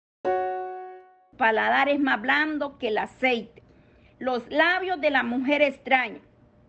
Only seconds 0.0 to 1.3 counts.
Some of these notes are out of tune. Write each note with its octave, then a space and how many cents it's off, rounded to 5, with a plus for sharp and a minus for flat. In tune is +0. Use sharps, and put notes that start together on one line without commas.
F#4 +0 C#5 -5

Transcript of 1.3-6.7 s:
paladar es más blando que el aceite. Los labios de la mujer extraña.